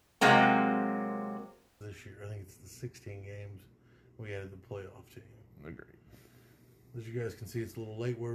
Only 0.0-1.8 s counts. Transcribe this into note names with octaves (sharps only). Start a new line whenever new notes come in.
C3 F#3 G#3 A#3 C4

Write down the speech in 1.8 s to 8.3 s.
this year. I think it's the 16 games. We added the playoff team. Agreed. As you guys can see, it's a little late where